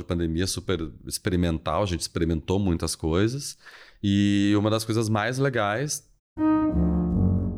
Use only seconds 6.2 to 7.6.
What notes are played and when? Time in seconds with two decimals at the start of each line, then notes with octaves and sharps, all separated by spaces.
6.39 D#4
6.73 D2 F3
7.13 F#1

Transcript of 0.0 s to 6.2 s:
pandemia super experimental, a gente experimentou muitas coisas. E uma das coisas mais legais,